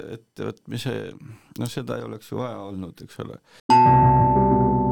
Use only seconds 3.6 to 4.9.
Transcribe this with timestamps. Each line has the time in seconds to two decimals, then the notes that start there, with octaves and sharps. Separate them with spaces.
3.69 B2 A5
3.85 C2
4.02 C2
4.19 C2
4.35 G3
4.51 B2
4.68 G3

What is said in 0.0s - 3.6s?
ettevõtmise, noh seda ei oleks ju vaja olnud, eks ole,